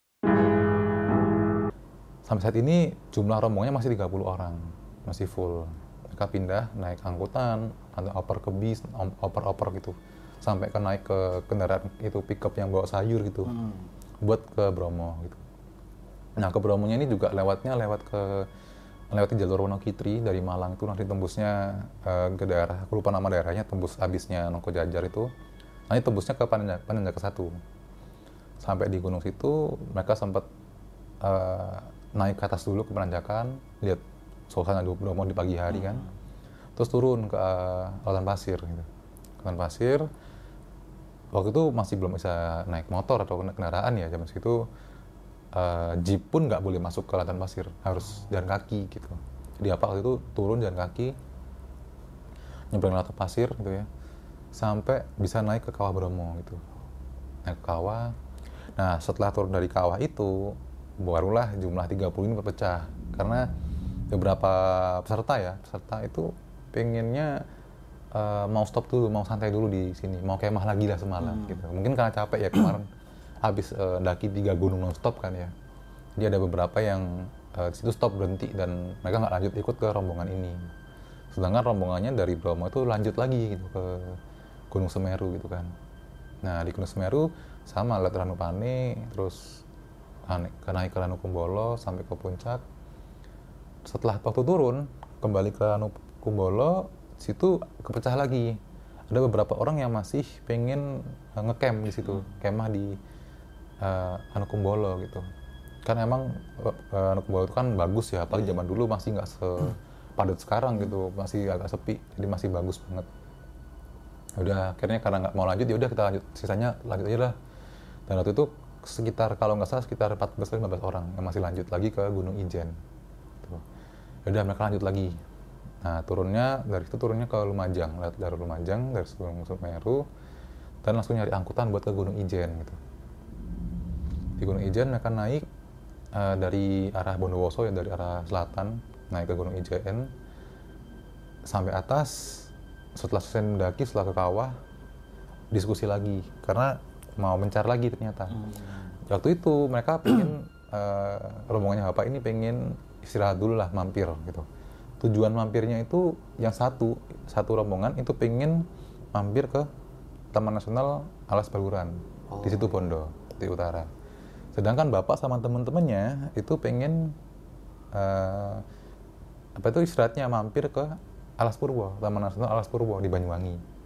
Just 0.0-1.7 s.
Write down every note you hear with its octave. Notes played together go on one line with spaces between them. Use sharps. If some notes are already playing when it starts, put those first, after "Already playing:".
A1 G2 E3 G#3
A1 G2 E3 G#3